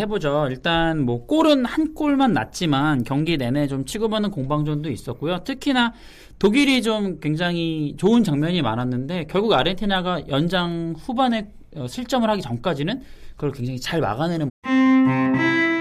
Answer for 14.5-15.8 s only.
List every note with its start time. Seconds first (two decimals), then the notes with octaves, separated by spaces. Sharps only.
14.65 C4
15.06 C3
15.37 E4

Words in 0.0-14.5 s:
해보죠. 일단 뭐 골은 한 골만 났지만 경기 내내 좀 치고받는 공방전도 있었고요. 특히나 독일이 좀 굉장히 좋은 장면이 많았는데 결국 아르헨티나가 연장 후반에 어, 실점을 하기 전까지는 그걸 굉장히 잘 막아내는